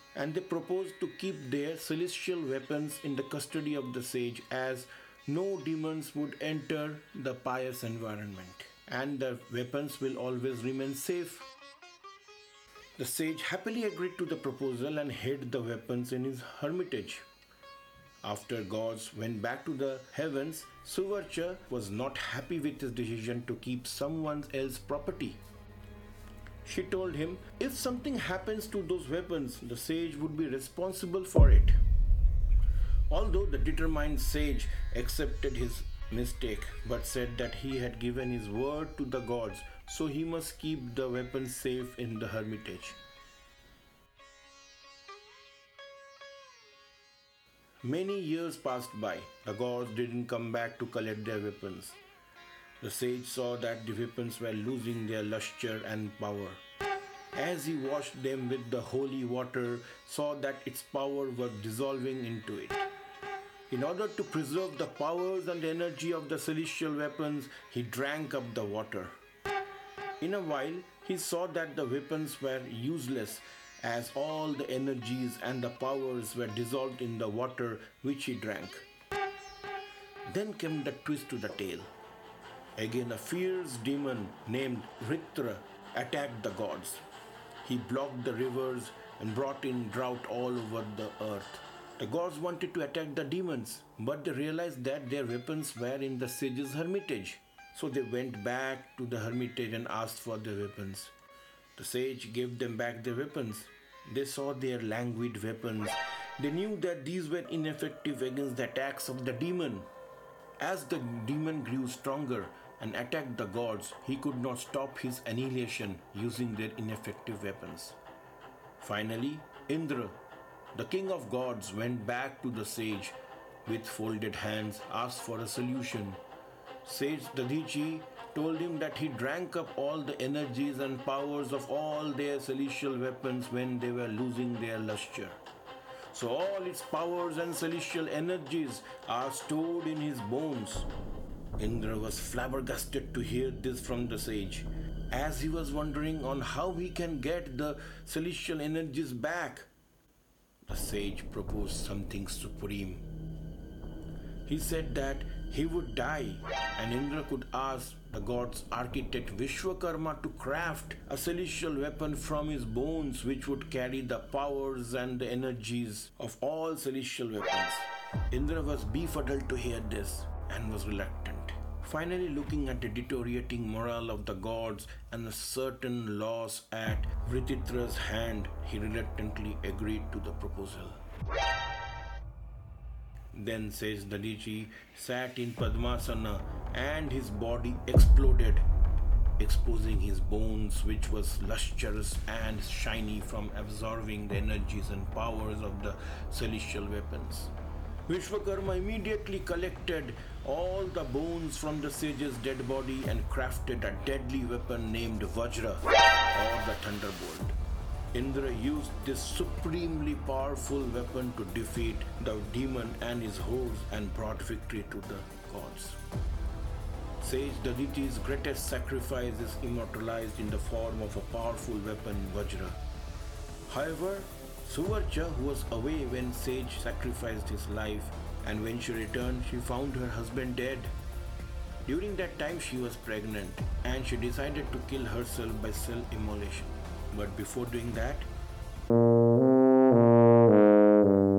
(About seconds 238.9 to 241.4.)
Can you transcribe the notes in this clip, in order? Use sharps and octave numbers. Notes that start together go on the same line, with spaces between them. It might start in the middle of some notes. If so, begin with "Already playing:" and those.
Already playing: A#2
C3
A#2
G#2
G2